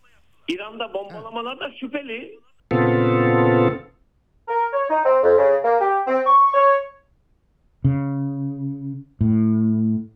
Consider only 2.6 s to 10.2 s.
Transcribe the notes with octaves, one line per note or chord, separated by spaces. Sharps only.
A#2 C#3 B3 C4 F4 A4
A#4
C#5
D#4
C4
F2
C#3
A#3
G4
C4
C#6
C#5
C#3
A2